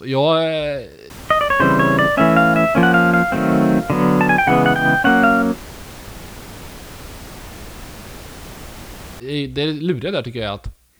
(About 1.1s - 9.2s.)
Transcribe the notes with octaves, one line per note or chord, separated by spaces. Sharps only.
D#5
D5
C#5
C#3 E3 G3 C4 C5
C#5
D5
E3 A3 C#4 E5
F5
E5
F3 A#3 C#4
F#5
F5
F5
D#3 F#3 A3 C4
D3 F#3 B3
A5
G#5
G5
C#3 E3 G#3 B3 F#5
F#5
G5
F#3 A#3 C#4 F#5
F5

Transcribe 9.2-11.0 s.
det luriga där tycker jag är att